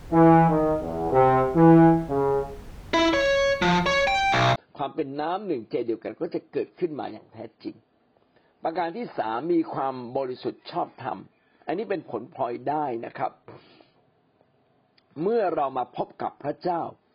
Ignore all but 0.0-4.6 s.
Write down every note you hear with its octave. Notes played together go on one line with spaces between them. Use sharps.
E3
D#3
E2
C3
E3
C#3
E4
C#5
F3
C#5
G5
B1